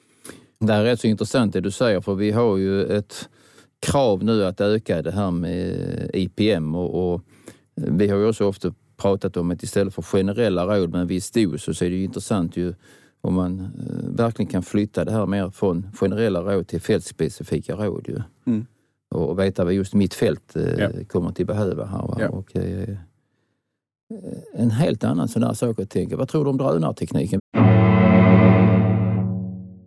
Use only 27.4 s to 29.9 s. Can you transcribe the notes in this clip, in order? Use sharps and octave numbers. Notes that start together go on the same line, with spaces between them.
F#2 A2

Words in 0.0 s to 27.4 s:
Det här är rätt så intressant det du säger för vi har ju ett krav nu att öka det här med IPM och, och vi har ju också ofta pratat om att istället för generella råd med en viss dos så är det ju intressant ju om man eh, verkligen kan flytta det här mer från generella råd till fältspecifika råd. Ju. Mm. Och veta vad just mitt fält eh, ja. kommer att behöva här. Ja. Och, eh, en helt annan sån där sak att tänka. Vad tror du om drönartekniken?